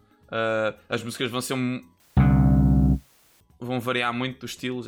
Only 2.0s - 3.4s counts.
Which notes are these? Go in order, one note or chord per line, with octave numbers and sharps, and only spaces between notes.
C2 D3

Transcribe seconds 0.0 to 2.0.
Ah, as músicas vão ser um-